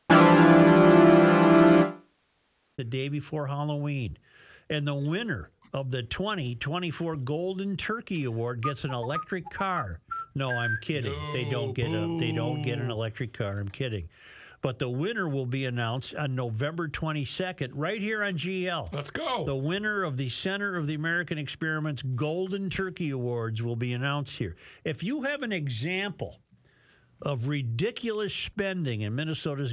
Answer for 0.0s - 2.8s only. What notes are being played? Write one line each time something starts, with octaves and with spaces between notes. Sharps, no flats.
E3 F3 G3 D4 E4 F4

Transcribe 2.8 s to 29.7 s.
a day before Halloween. And the winner of the 2024 Golden Turkey Award gets an electric car. No, I'm kidding. they don't get a they don't get an electric car. I'm kidding. But the winner will be announced on November 22nd right here on GL. Let's go. The winner of the Center of the American Experiment's Golden Turkey Awards will be announced here. If you have an example of ridiculous spending in Minnesota's